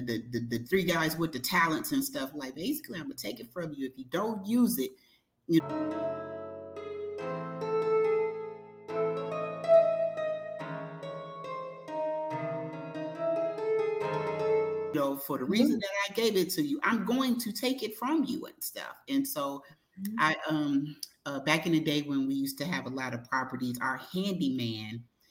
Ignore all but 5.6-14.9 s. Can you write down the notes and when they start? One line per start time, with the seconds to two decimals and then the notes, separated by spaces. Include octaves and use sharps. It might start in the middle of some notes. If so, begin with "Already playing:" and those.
Already playing: F#2 C#3 F#3 A3
5.69 D#4
5.91 E4
6.76 G#4
7.18 A2 E3 C4 C5
7.61 A4
7.82 A4
8.04 G#4
8.88 A2 E3 C4 A4
9.17 C#5
9.31 D#5
9.64 E5
9.74 D#5
10.17 D#5
10.59 E2 D#3 G#3 C#4
11.03 C#5
11.44 C5
11.88 D#4
12.30 E2 C3 D#3
12.73 C#4
12.94 D#4
13.15 E4
13.36 G#4
13.58 A4
13.79 G#4
14.00 F#2 D#3 G#3 C#4 C5
14.13 A4
14.27 G#4
14.39 A4